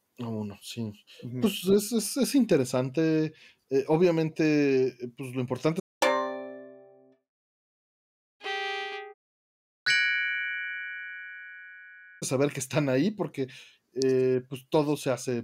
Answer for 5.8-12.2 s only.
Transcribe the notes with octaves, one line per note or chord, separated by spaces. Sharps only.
C3 C4 D5
G4 G#4
F#6 G#6 A#6 C#7 D7 F#7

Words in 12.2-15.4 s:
es saber que están ahí porque eh, pues todo se hace